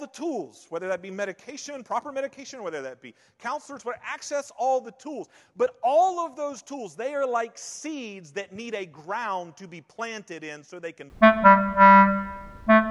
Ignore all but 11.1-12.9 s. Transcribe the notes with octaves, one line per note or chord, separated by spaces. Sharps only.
A3
G3
G3
A3